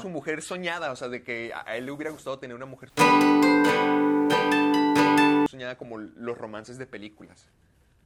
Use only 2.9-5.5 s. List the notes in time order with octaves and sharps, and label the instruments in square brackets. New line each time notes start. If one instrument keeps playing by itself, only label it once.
[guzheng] D3 G3 B3 D4 B4
B4
C5
D3 G3 B3 D4 F#5
D3 G3 B3 D4 G5
A5
B5
D3 G3 B3 D4
A5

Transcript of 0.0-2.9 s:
su mujer soñada, o sea, de que a él le hubiera gustado tener una mujer